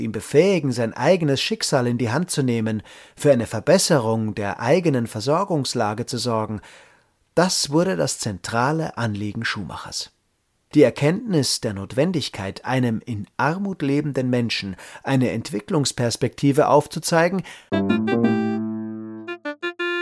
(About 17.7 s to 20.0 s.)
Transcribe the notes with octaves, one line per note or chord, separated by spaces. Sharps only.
G2 E4
A2 F4
G4
A#2
A2 G4
F4
D4
F4
F4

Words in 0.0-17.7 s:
ihm befähigen, sein eigenes Schicksal in die Hand zu nehmen, für eine Verbesserung der eigenen Versorgungslage zu sorgen, das wurde das zentrale Anliegen Schumachers. Die Erkenntnis der Notwendigkeit, einem in Armut lebenden Menschen eine Entwicklungsperspektive aufzuzeigen,